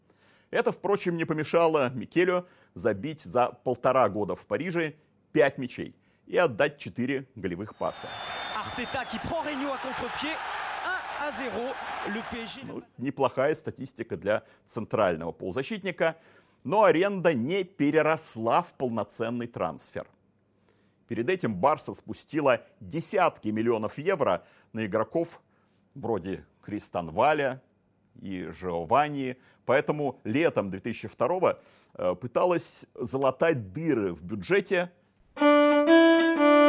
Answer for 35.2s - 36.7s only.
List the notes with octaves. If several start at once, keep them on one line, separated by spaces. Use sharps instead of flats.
D4
E4
D4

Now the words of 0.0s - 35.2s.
Это, впрочем, не помешало Микелю забить за полтора года в Париже пять мячей и отдать четыре голевых паса. Артета, qui prend contre-pied, ну, неплохая статистика для центрального полузащитника, но аренда не переросла в полноценный трансфер. Перед этим Барса спустила десятки миллионов евро на игроков вроде Кристан Валя и Жеованни, поэтому летом 2002 э, пыталась залатать дыры в бюджете